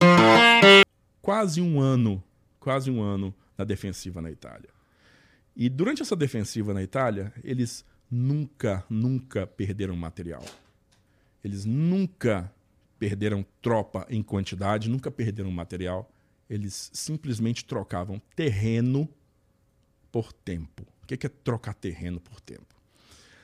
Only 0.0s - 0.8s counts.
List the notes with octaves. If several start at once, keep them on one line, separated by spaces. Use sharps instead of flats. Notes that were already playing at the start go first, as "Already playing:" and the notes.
F3
A2
A#3
G3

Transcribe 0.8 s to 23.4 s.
quase um ano, quase um ano na defensiva na Itália. E durante essa defensiva na Itália, eles nunca, nunca perderam material. Eles nunca perderam tropa em quantidade, nunca perderam material. Eles simplesmente trocavam terreno por tempo. O que é trocar terreno por tempo?